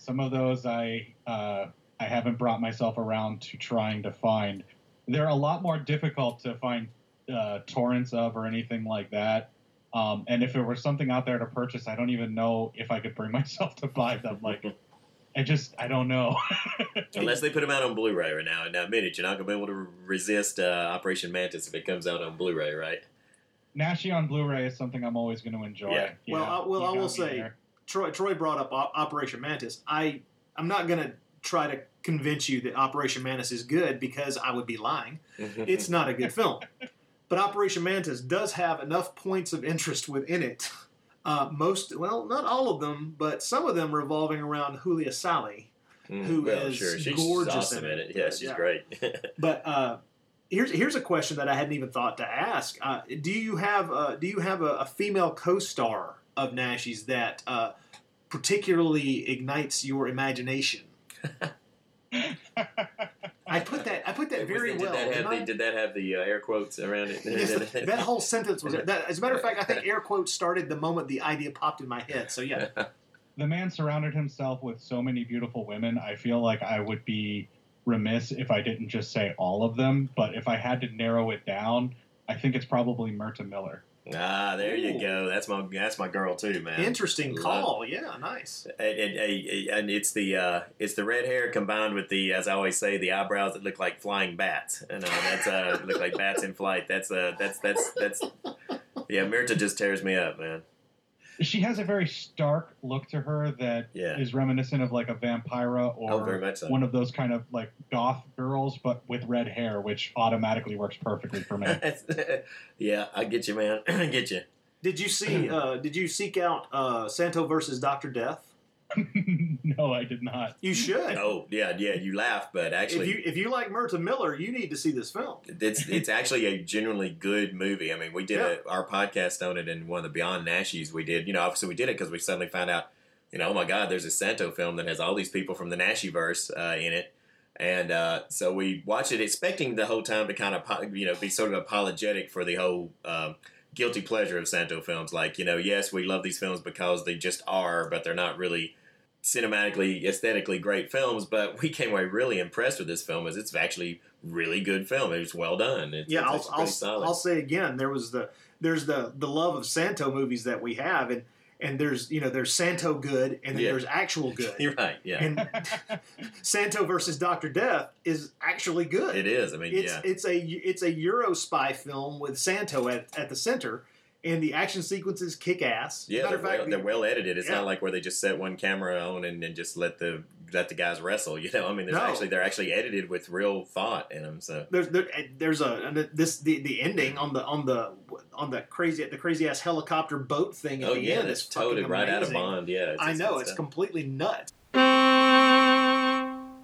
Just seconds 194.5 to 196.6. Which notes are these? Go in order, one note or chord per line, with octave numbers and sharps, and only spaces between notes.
C4 C#6